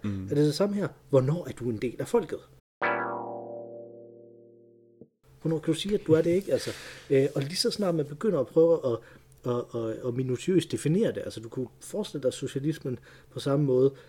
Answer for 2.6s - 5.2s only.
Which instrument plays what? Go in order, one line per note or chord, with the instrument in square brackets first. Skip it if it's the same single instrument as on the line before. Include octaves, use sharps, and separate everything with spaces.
[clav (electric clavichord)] A#2 G3 B3 C#4 E4